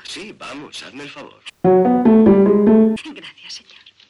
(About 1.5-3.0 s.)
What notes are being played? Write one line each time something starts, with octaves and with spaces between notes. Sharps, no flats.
F#3
B3
A3
G3
G#3
A3